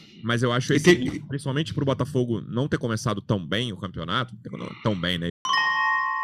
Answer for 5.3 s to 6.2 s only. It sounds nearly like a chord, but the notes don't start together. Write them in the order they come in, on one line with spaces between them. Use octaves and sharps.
C6 C#6 A#6 A5